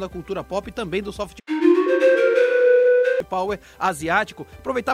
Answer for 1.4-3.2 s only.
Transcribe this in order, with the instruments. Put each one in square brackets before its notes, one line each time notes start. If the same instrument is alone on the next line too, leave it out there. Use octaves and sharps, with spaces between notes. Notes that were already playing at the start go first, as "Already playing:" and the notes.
[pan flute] D#4
F4
F#4
C5
C5
A#4
B4
C5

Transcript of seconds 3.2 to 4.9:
power asiático. Aproveitar